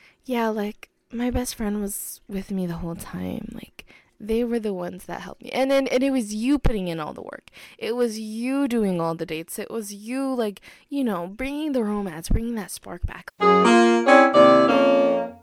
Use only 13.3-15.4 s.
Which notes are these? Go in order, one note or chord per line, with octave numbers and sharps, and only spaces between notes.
F#2 G#4
A#3 F4
C4 C#4 E4 G#4 C#5 D5
D#2 C3 E4 D5
F2 A#3 C#4